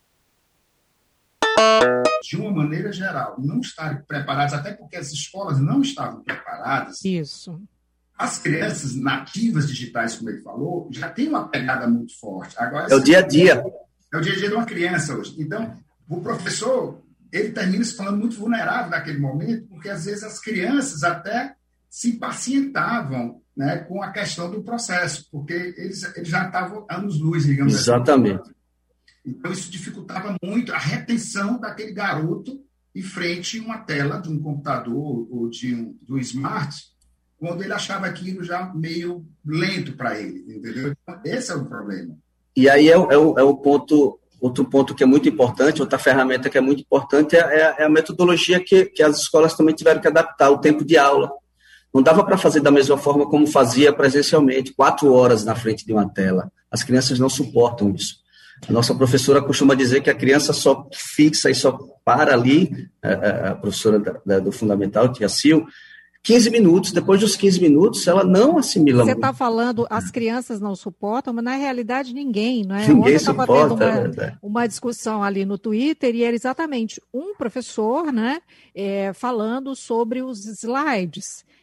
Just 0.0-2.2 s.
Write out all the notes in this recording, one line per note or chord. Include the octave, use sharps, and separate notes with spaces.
A4
A3
B2
D#5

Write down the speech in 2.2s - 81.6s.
de uma maneira geral, não estarem preparados, até porque as escolas não estavam preparadas. Isso. As crianças nativas digitais, como ele falou, já têm uma pegada muito forte. Agora, é o dia a dia. É o dia a dia de uma criança hoje. Então, o professor, ele termina se falando muito vulnerável naquele momento, porque às vezes as crianças até se impacientavam né, com a questão do processo, porque eles, eles já estavam anos-luz, digamos Exatamente. assim. Exatamente. Então, isso dificultava muito a retenção daquele garoto em frente a uma tela de um computador ou de um, do smart, quando ele achava aquilo já meio lento para ele, entendeu? Então, esse é o problema. E aí é, é, o, é o ponto, outro ponto que é muito importante, outra ferramenta que é muito importante é, é, é a metodologia que, que as escolas também tiveram que adaptar, o tempo de aula. Não dava para fazer da mesma forma como fazia presencialmente, quatro horas na frente de uma tela. As crianças não suportam isso. A nossa professora costuma dizer que a criança só fixa e só para ali, a, professora da, da, do Fundamental, Tia Sil, 15 minutos, depois dos 15 minutos, ela não assimila Você está falando, as crianças não suportam, mas na realidade ninguém, não é? Ninguém suporta, uma, é uma discussão ali no Twitter e era exatamente um professor, né, é, falando sobre os slides.